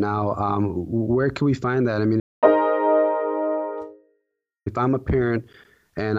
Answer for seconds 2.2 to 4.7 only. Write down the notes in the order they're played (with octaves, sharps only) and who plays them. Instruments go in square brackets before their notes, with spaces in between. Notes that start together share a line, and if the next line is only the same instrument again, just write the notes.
[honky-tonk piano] D#4 G#4 A#4 C5 D#5 A#5